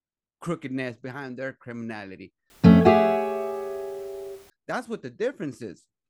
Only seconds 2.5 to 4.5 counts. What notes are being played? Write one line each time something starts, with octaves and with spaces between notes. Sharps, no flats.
F2 A3 C#4
G4 G#4 C#5 E5 F#5 G#5